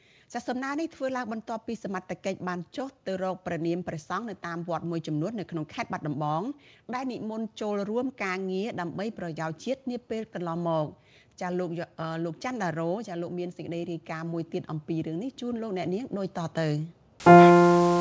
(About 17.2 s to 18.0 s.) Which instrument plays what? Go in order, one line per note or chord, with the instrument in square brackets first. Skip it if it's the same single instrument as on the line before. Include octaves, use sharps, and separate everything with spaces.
[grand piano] F3 F4